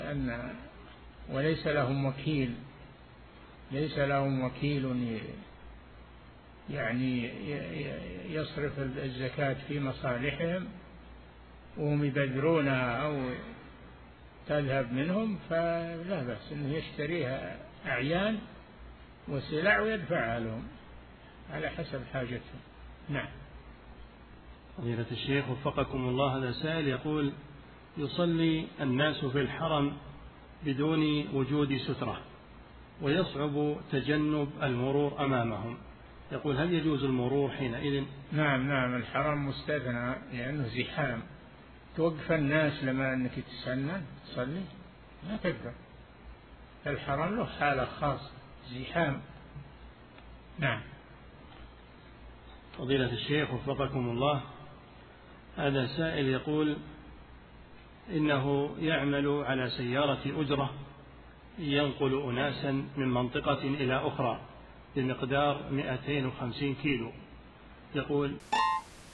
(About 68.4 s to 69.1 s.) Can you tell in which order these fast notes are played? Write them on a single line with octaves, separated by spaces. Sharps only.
A5 A#5 C6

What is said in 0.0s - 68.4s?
أن وليس لهم وكيل ليس لهم وكيل يعني يصرف الزكاة في مصالحهم وهم يبذرونها أو تذهب منهم فلا بأس أنه يشتريها أعيان وسلع ويدفعها لهم على حسب حاجتهم. نعم. فضيلة الشيخ وفقكم الله هذا سائل يقول يصلي الناس في الحرم بدون وجود سترة ويصعب تجنب المرور أمامهم. يقول هل يجوز المرور حينئذ؟ نعم نعم الحرم مستثنى لأنه زحام. توقف الناس لما أنك تسنى تصلي. ما تقدر. الحرم له حالة خاصة زحام. نعم. فضيلة الشيخ وفقكم الله هذا سائل يقول إنه يعمل على سيارة أجرة ينقل أناسا من منطقة إلى أخرى بمقدار 250 كيلو. يقول